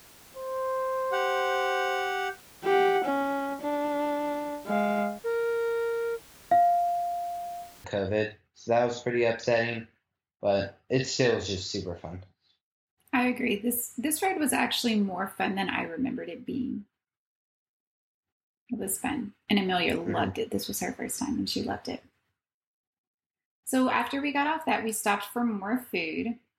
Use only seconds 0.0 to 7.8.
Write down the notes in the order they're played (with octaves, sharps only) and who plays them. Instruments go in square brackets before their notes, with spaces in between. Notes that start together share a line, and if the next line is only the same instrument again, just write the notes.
[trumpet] C5
[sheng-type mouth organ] G4 F#5
[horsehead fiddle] G4 F#5
C#4
D4
G#3 F5
[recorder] A#4
[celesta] F5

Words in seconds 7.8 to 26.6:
COVID, so that was pretty upsetting. But it still was just super fun. I agree. This this ride was actually more fun than I remembered it being. It was fun. And Amelia Mhm. loved it. This was her first time and she loved it. So after we got off that, we stopped for more food.